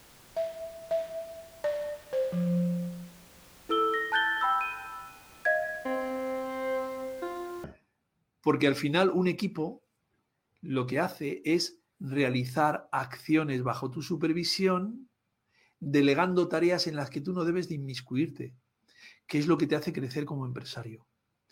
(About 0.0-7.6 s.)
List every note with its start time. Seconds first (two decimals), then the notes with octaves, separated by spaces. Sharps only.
0.37 E5
0.91 E5
1.64 D5
2.13 C5
2.32 F3
3.69 E4 A4 E6 G7
3.94 A#6
4.12 A5 F#6 G6 A6 G7
4.41 G5 B5 E6
4.61 D#7
5.45 D#5 F5 G#6
5.86 C4
7.22 F4